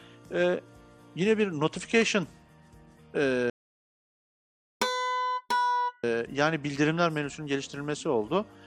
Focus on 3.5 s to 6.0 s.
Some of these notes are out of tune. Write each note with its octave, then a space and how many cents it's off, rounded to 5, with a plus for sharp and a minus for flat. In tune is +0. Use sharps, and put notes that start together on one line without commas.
B4 +30
B4 -15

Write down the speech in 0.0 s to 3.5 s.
Ee, yine bir notification e,